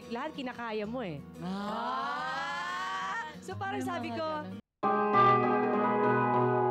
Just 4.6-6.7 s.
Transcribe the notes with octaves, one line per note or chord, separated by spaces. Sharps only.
G#3 G4
B2 G4
B2 G#4
A#4
G#3
B4
B2 B4
B2